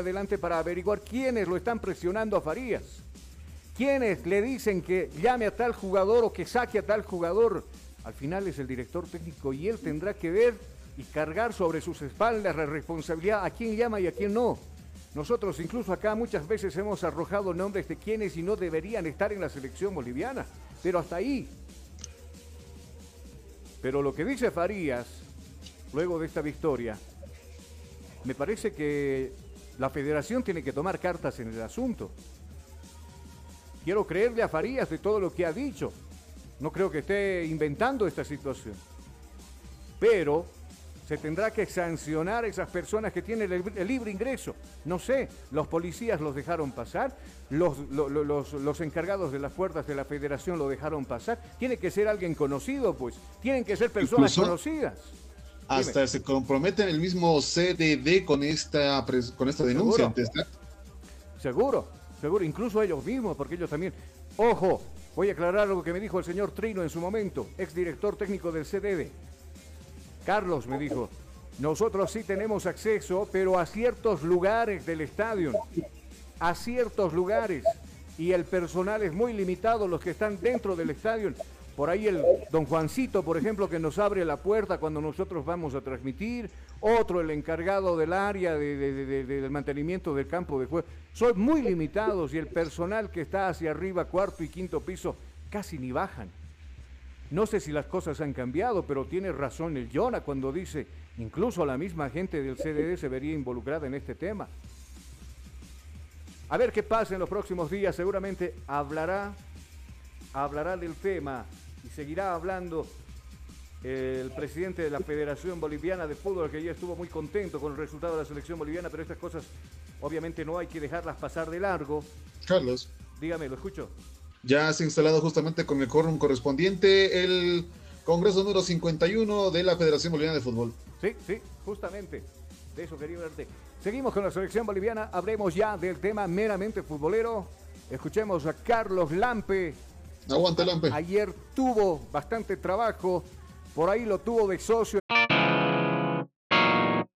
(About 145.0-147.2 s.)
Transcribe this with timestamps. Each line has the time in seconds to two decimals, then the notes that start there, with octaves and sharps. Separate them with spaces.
145.11 A#3 D5
145.30 C#3 E3 F3 G#3 B3
146.51 E2 A#2 F#3 D#4 C#5 F5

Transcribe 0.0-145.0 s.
adelante para averiguar quiénes lo están presionando a Farías. Quiénes le dicen que llame a tal jugador o que saque a tal jugador Al final es el director técnico y él tendrá que ver y cargar sobre sus espaldas la responsabilidad a quién llama y a quién no. Nosotros incluso acá muchas veces hemos arrojado nombres de quienes y no deberían estar en la selección boliviana, pero hasta ahí. Pero lo que dice Farías, luego de esta victoria, me parece que la federación tiene que tomar cartas en el asunto. Quiero creerle a Farías de todo lo que ha dicho. No creo que esté inventando esta situación. Pero se tendrá que sancionar a esas personas que tienen el, libre ingreso. No sé, los policías los dejaron pasar, los, los, encargados de las puertas de la federación lo dejaron pasar. Tiene que ser alguien conocido, pues. Tienen que ser personas conocidas. Hasta se comprometen el mismo CDD con esta, con esta denuncia. Seguro, seguro, incluso ellos mismos, porque ellos también. Ojo, voy a aclarar lo que me dijo el señor Trino en su momento, exdirector técnico del CDD. Carlos me dijo, nosotros sí tenemos acceso, pero a ciertos lugares del estadio, a ciertos lugares, y el personal es muy limitado, los que están dentro del estadio. Por ahí el don Juancito, por ejemplo, que nos abre la puerta cuando nosotros vamos a transmitir. Otro, el encargado del área del mantenimiento del campo de juego. Son muy limitados y el personal que está hacia arriba, cuarto y quinto piso, casi ni bajan. No sé si las cosas han cambiado, pero tiene razón el Jonah cuando dice, incluso la misma gente del CDD se vería involucrada en este tema. A ver qué pasa en los próximos días, seguramente hablará, hablará del tema y seguirá hablando el presidente de la Federación Boliviana de Fútbol, que ya estuvo muy contento con el resultado de la selección boliviana, pero estas cosas obviamente no hay que dejarlas pasar de largo. Carlos. Dígame, lo escucho. Ya se ha instalado justamente con el quórum correspondiente el Congreso número 51 de la Federación Boliviana de Fútbol. Sí, sí, justamente. De eso quería verte. Seguimos con la selección boliviana. Hablemos ya del tema meramente futbolero. Escuchemos a Carlos Lampe. Aguante Lampe. Ayer tuvo bastante trabajo. Por ahí lo tuvo de socio